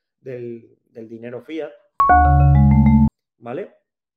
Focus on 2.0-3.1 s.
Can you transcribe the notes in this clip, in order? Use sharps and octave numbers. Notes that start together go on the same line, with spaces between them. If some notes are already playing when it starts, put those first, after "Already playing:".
Already playing: C#6
D2
C#3
C#3
G#3
A3
A3